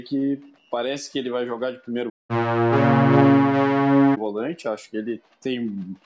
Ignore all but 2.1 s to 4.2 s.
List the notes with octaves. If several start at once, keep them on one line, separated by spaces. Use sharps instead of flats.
A#2
C#3
C#3
C#3